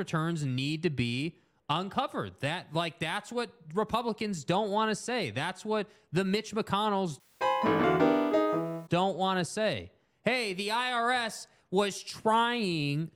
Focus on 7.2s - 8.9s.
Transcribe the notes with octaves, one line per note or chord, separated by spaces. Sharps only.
C5 G#5 B5
A1 G#2 A3 B5
E2 D3 D4 F#4 F5
B3 D4 E4 G4 A#4
D#4 G#4
E3